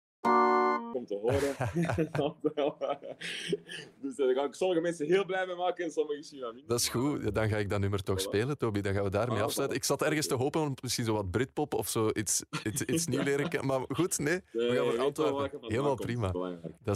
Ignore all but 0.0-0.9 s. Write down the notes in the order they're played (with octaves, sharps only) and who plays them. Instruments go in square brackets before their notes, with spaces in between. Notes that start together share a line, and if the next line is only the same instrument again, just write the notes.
[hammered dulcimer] A#3 [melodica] D4 C6 [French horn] F#4